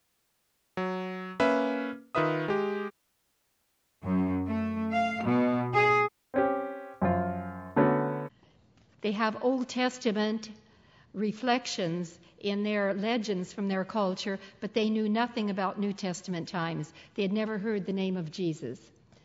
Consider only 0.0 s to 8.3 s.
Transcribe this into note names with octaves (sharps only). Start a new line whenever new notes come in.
F#3
A#3 C#4 B4 E5
D#3 F4 B4 E5 D#6
G#3 G4
F#2
A3
F5
B2
G#4
C4 C#4 G4
F#2 F3 F4
D3 A3 B3 C#4 F#4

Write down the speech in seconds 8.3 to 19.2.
they have Old Testament reflections in their legends from their culture, but they knew nothing about New Testament times. They had never heard the name of Jesus.